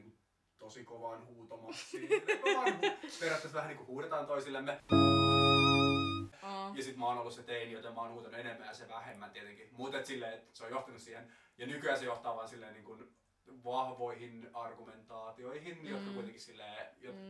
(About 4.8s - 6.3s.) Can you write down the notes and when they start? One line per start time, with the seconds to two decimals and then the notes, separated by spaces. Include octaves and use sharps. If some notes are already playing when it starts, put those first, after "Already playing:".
4.92 G2 C#3 C#4 E4 D#6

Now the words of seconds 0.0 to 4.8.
kuin, tosi kovaan huutomassiin. Silleen, me vaan hu- periaatteessa vähän niin kuin huudetaan toisillemme.